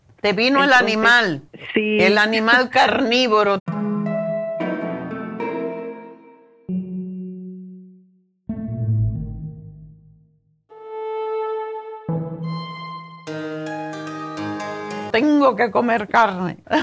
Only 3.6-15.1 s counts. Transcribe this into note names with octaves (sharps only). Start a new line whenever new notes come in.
E3 G#3
E5
F#3 A3 B3 D#4 E4
F2 B2
A3
C4 E4 A#4
F#3
A3
A#2
A2
G#1
D#3
A4
E3
C6
D#3
G#5
G4
D#5
G#2
G#3
F#3